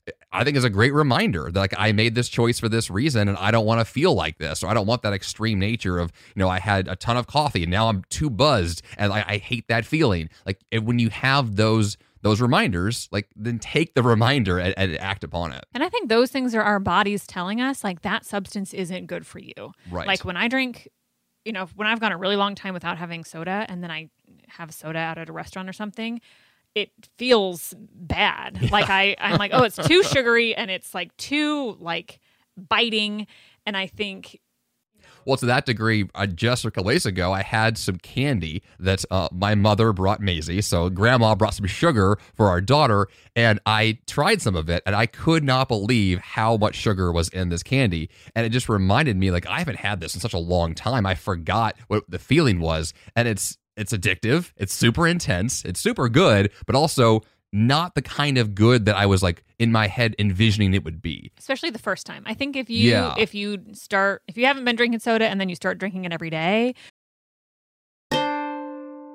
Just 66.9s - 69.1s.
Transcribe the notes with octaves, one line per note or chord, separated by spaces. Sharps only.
D4 C5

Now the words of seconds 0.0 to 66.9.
I think is a great reminder that like I made this choice for this reason and I don't want to feel like this or I don't want that extreme nature of you know I had a ton of coffee and now I'm too buzzed and I, I hate that feeling like when you have those those reminders like then take the reminder and, and act upon it And I think those things are our bodies telling us like that substance isn't good for you. Right. Like when I drink, you know, when I've gone a really long time without having soda and then I have soda out at a restaurant or something, it feels bad. Like I, I'm like, oh, it's too sugary and it's like too like biting. And I think Well, to that degree, uh, just a couple days ago, I had some candy that uh, my mother brought Maisie. So, grandma brought some sugar for our daughter, and I tried some of it, and I could not believe how much sugar was in this candy. And it just reminded me, like, I haven't had this in such a long time. I forgot what the feeling was, and it's it's addictive. It's super intense. It's super good, but also not the kind of good that I was like in my head envisioning it would be. especially the first time. I think if you Yeah. if you start if you haven't been drinking soda and then you start drinking it every day,